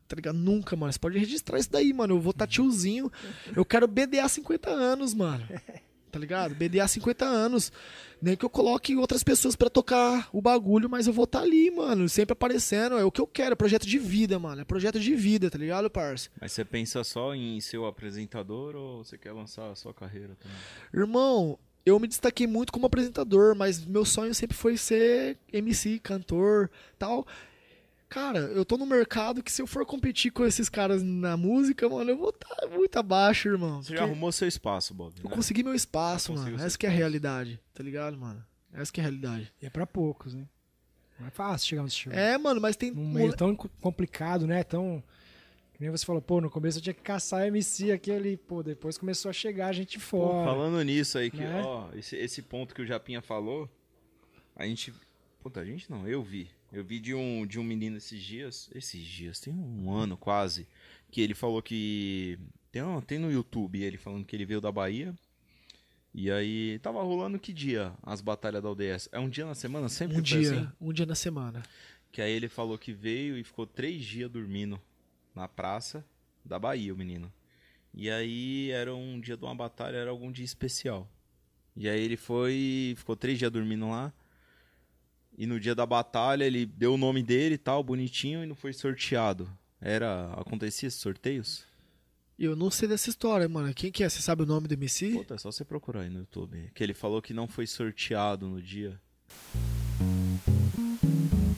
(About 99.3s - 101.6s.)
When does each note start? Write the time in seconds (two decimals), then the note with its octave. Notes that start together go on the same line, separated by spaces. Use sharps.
99.54 A#1
100.00 F#2
100.47 F#2 B2 G#3
100.74 F#3 A#3
101.03 D#3 F3 G3 C#4
101.31 G#1 D#2 F#3 G#3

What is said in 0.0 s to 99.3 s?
Tá ligado? Nunca, mano. Você pode registrar isso daí, mano. Eu vou estar tiozinho. Eu quero BDA 50 anos, mano. Tá ligado? BDA 50 anos. Nem que eu coloque outras pessoas pra tocar o bagulho, mas eu vou estar ali, mano. Sempre aparecendo. É o que eu quero. É projeto de vida, mano. É projeto de vida, tá ligado, parça? Mas você pensa só em ser o apresentador ou você quer lançar a sua carreira também? Irmão, eu me destaquei muito como apresentador, mas meu sonho sempre foi ser MC, cantor, tal. Cara, eu tô no mercado que se eu for competir com esses caras na música, mano, eu vou estar muito abaixo, irmão. Você já arrumou seu espaço, Bob, Eu né? consegui meu espaço, mano. Essa que é a realidade, tá ligado, mano? Essa que é a realidade. E é pra poucos, né? Não é fácil chegar onde chegou. É, mano, mas tem. Mole- meio tão co- complicado, né? Tão. Que nem você falou, pô, no começo eu tinha que caçar MC aqui ali, pô, depois começou a chegar gente Pô, fora. falando nisso aí, que, Né? ó, esse, esse ponto que o Japinha falou, a gente. Puta, a gente não, eu vi. Eu vi de um, de um menino esses dias. Esses dias, tem um ano quase. Que ele falou que. Tem, um- tem no YouTube ele falando que ele veio da Bahia. E aí tava rolando que dia as batalhas da ODS? É um dia na semana? Sempre Um dia, assim? um dia na semana. Que aí ele falou que veio e ficou três dias dormindo na praça da Bahia, o menino. E aí era um dia de uma batalha, era algum dia especial. E aí ele foi, ficou três dias dormindo lá. E no dia da batalha ele deu o nome dele e tal, bonitinho, e não foi sorteado. Era. Acontecia esses sorteios? Eu não sei dessa história, mano. Quem que é? Você sabe o nome do MC? Puta, é só você procurar aí no YouTube. Que ele falou que não foi sorteado no dia.